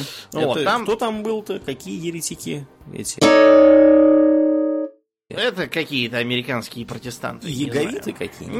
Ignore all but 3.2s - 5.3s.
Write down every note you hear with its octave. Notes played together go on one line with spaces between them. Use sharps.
D#4 A4 C#5 D5